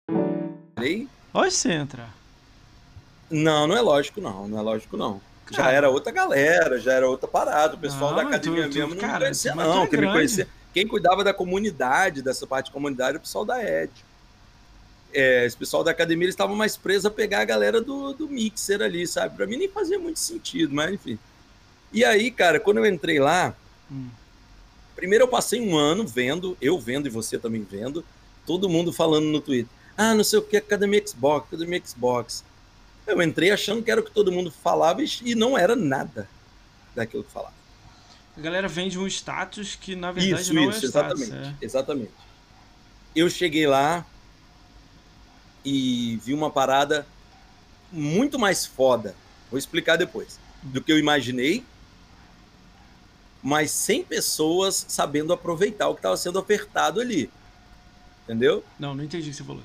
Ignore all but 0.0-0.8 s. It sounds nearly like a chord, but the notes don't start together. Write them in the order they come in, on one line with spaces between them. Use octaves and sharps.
E3 A3 F#3 D4